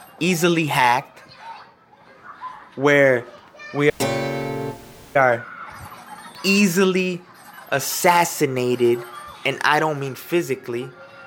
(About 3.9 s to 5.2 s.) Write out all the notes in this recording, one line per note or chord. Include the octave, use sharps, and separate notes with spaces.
A#2 C#3 G4 A4